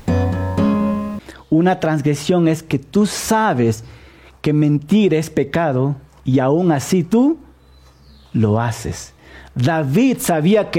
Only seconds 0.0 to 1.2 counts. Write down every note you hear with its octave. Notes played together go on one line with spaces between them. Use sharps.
F#2 B3
F#2
G#3 C#4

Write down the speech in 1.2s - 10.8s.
Una transgresión es que tú sabes que mentir es pecado y aún así tú lo haces. David sabía que